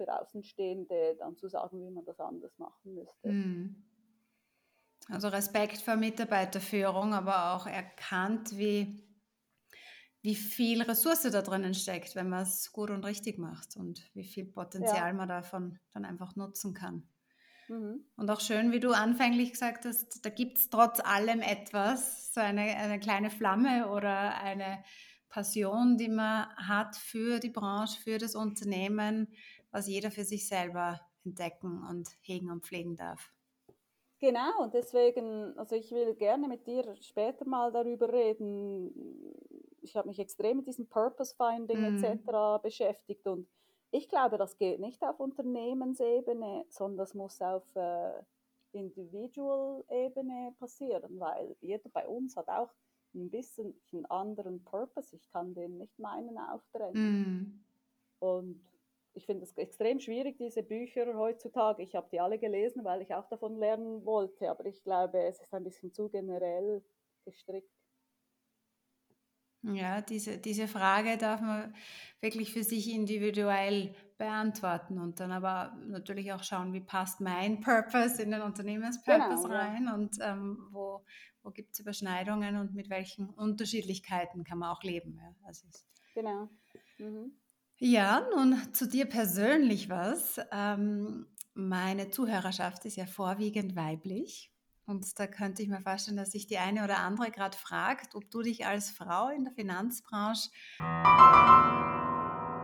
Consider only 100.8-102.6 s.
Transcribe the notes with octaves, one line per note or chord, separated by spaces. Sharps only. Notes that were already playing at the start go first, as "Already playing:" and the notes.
Already playing: E2
B5 D6
C6 E6
B5 D6
C6 E6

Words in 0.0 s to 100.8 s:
für Außenstehende dann zu sagen, wie man das anders machen müsste. Mhm. Also Respekt vor Mitarbeiterführung, aber auch erkannt, wie, wie viel Ressource da drinnen steckt, wenn man es gut und richtig macht und wie viel Potenzial ja. man davon dann einfach nutzen kann. Mhm. Und auch schön, wie du anfänglich gesagt hast, da gibt es trotz allem etwas, so eine, eine kleine Flamme oder eine Passion, die man hat für die Branche, für das Unternehmen, was jeder für sich selber entdecken und hegen und pflegen darf. Genau, und deswegen, also ich will gerne mit dir später mal darüber reden. Ich habe mich extrem mit diesem Purpose Finding mm. etc. beschäftigt und ich glaube, das geht nicht auf Unternehmensebene, sondern das muss auf äh, Individual-Ebene passieren, weil jeder bei uns hat auch ein bisschen einen anderen Purpose. Ich kann den nicht meinen aufdrängen. Mm. Und ich finde es extrem schwierig, diese Bücher heutzutage. Ich habe die alle gelesen, weil ich auch davon lernen wollte, aber ich glaube, es ist ein bisschen zu generell gestrickt. Ja, diese, diese Frage darf man wirklich für sich individuell beantworten und dann aber natürlich auch schauen, wie passt mein Purpose in den Unternehmenspurpose genau, rein ja. und ähm, wo, wo gibt es Überschneidungen und mit welchen Unterschiedlichkeiten kann man auch leben. Ja? Also genau. Mhm. Ja, nun zu dir persönlich was. Ähm, meine Zuhörerschaft ist ja vorwiegend weiblich. Und da könnte ich mir vorstellen, dass sich die eine oder andere gerade fragt, ob du dich als Frau in der Finanzbranche